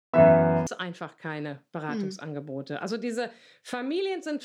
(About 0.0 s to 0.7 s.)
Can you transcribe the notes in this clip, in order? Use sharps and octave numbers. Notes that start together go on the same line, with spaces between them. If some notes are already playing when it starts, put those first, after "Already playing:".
F#2 E3 B3 E5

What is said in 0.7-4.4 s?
es einfach keine Beratungsangebote. Mhm. Also diese Familien sind